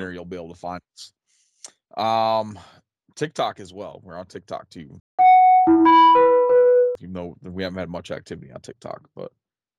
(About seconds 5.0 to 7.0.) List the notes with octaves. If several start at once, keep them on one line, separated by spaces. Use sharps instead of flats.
F#5
E4
B5
B4
B4